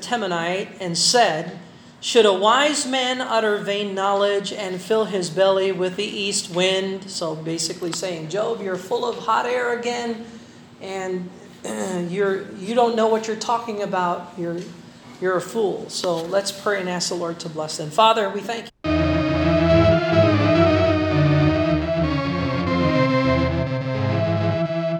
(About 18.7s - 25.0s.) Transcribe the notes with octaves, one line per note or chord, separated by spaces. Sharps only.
E2 D#4
C#3
C#3
E2
E3
E2
G#2 E4
E3
F4
E3
G#2 E4
G#2 D#4
D4
E3 D#4
F#2 E4
F#2 D#4
E4
F#2 D#4
F#2
D3
F#2
D#2
E3
D#2
E3
D#2
C#4
C#3
F2
C3
F2
F2 C4
D#3
C3
C3
E2
C3
C3
C3
C3
G#2
E3
G#2
E3
E3
E3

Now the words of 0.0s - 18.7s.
Temanite and said, Should a wise man utter vain knowledge and fill his belly with the east wind? So basically saying, Job, you're full of hot air again, and you're you don't know what you're talking about. You're you're a fool. So let's pray and ask the Lord to bless them. Father, we thank